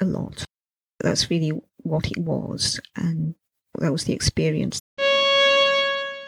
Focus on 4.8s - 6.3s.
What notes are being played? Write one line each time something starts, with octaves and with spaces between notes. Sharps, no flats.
C#5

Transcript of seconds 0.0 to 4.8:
lot. That's really what it was, and that was the experience